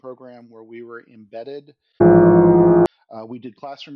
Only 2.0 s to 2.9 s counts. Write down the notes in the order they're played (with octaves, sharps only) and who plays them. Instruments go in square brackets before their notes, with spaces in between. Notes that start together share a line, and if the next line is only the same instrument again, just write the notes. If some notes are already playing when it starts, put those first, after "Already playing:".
Already playing: [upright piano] A1 G#2 F3 G#3